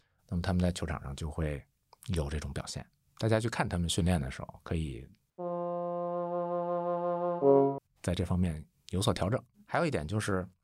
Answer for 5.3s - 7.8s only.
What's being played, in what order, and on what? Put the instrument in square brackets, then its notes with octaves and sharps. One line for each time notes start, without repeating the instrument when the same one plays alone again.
[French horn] F3
[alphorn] C#3 [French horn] F#3